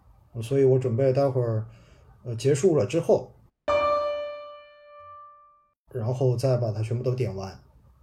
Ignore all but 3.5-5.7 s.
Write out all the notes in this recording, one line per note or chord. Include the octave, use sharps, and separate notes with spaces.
D5 D6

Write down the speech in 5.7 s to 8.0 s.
然后再把它全部都点完。